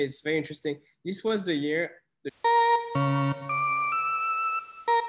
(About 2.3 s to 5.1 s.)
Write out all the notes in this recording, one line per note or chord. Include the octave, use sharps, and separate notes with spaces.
A#4
C#3
D6
E6
A#4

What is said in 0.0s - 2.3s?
It's very interesting. This was the year, the